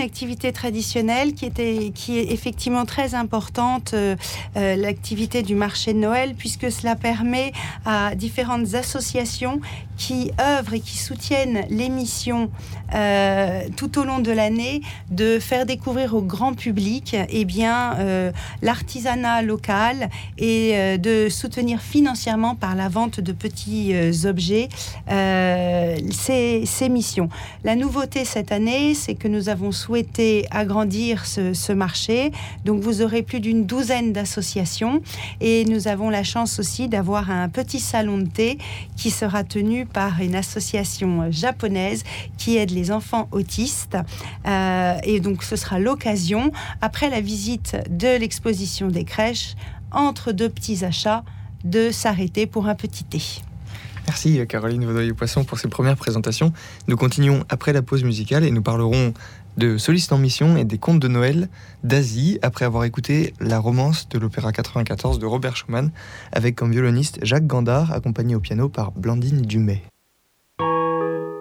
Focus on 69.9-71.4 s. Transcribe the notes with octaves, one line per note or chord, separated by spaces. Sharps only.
E3 G#5 A#5 C#6
G#4